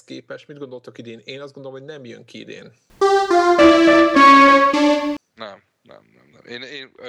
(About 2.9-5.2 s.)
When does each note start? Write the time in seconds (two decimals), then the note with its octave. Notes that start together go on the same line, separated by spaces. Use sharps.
3.01 G4
3.30 F4
3.59 E4 D5
3.87 D5
4.16 C#4 C#5
4.73 D4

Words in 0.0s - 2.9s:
képest mit gondoltok idén? Én azt gondolom, hogy nem jön ki idén.